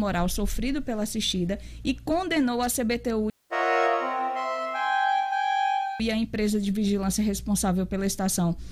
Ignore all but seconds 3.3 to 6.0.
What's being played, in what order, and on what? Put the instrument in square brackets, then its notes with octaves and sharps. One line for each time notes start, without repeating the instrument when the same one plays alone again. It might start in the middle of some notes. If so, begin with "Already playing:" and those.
[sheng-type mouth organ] F4 A#4 C#5 D#5 E5 F#5
C4
E5 C6
G5 G#5
G5 G#5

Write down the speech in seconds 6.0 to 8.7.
e a empresa de vigilância responsável pela estação